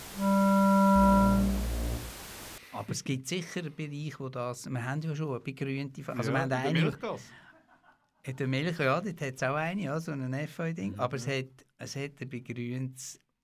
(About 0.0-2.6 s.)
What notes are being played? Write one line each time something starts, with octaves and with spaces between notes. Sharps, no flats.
G3
A#1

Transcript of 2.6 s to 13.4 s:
Aber es gibt sicher einen Bereich, wo das... Wir haben ja schon eine begrünte... Also ja, wir haben eine... Milchgas. In der Milch, ja, dort hat es auch eine, ja, so ein FI-Ding. Mhm. Aber es hat, es hat ein begrüntes